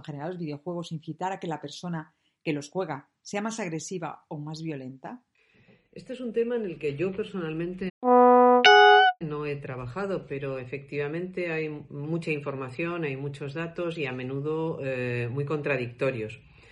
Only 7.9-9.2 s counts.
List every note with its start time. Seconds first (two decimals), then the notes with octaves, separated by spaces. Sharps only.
8.04 B3
8.66 G#4 F#5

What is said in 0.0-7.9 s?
o en general los videojuegos incitar a que la persona que los juega sea más agresiva o más violenta? Este es un tema en el que yo personalmente